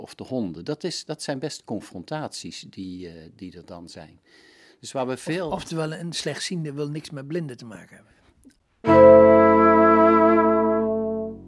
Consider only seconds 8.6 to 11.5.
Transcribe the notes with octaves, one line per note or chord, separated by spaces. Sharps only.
F#1 A3 E4 C5 E6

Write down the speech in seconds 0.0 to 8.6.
of de honden. Dat, is, dat zijn best confrontaties die, uh, die er dan zijn. Dus waar we veel... Of, oftewel, een slechtziende wil niks met blinden te maken hebben.